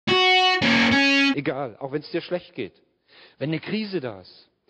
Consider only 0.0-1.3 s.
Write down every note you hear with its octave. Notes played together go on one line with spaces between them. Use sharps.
F#4
A#3 C#4
C#4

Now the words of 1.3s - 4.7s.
Egal, auch wenn es dir schlecht geht. Wenn eine Krise da ist,